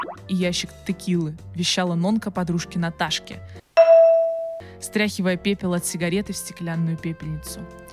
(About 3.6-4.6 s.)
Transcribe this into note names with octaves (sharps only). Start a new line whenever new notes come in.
E5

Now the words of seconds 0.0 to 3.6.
и ящик текилы, вещала Нонка подружке Наташке,